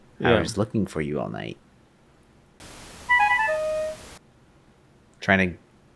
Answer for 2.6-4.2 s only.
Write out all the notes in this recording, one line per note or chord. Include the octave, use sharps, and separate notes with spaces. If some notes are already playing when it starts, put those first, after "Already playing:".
B5
G#5
B5
A5
D#5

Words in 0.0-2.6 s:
Yeah. I was looking for you all night,